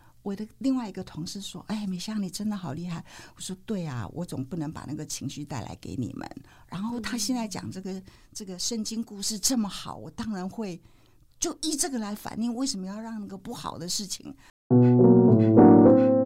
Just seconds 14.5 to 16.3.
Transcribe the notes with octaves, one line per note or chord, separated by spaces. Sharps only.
B2
F#3 A#3
A2
F#3 A#3 D4 F#4
C4